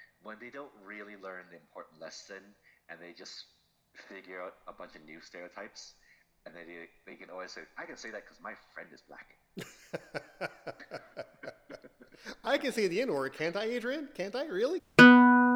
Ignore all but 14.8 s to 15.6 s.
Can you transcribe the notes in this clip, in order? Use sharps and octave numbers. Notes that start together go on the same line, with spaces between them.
B3